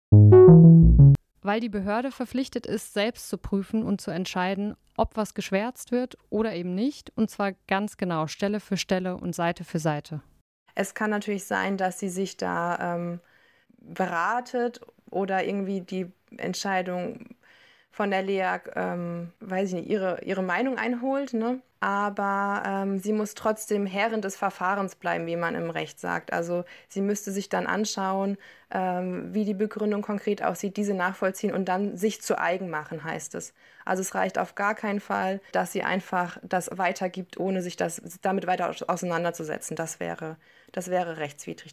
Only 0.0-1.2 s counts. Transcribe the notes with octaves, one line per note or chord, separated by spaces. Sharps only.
G#2
F#4
E3
E3
A#1
C#3